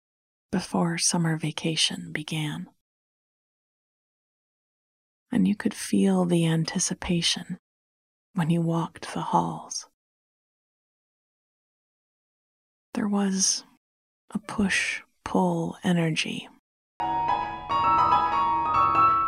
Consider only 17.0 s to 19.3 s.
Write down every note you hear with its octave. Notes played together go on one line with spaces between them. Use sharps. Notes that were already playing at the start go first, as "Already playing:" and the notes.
Already playing: F#5 G#5 A#5
G#5 B5
A#5 C#6
C#6 E6
B5 D#6
G#5 B5
A#5 C#6
D#6
C#6 E6
C#6 E6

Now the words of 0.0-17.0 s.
before summer vacation began and you could feel the anticipation when you walked the halls. There was a push pull energy